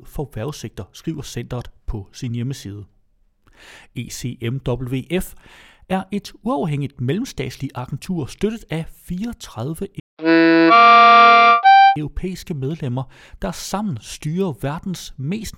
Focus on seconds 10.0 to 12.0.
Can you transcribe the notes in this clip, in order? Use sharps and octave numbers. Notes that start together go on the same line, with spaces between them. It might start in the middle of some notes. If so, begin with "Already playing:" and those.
E3
F5 D6
G5